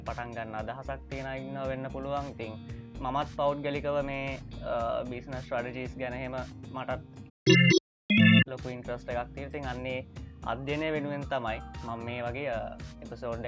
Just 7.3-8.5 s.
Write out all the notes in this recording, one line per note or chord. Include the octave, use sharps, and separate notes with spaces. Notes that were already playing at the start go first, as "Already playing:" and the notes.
C3 F3 E4 F#4
E4 F#4
G#3
A2 F3 A3